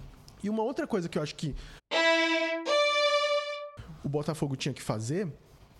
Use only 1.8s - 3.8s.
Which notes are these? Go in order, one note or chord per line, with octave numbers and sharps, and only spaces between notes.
E4
D5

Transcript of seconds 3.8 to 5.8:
o Botafogo tinha que fazer